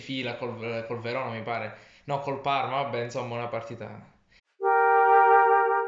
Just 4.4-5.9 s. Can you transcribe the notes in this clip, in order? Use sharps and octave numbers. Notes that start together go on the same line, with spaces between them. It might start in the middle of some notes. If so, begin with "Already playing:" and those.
G4 A#4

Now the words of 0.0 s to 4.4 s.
fila col, col Verona, mi pare. No, col Parma, vabbè, insomma, una partita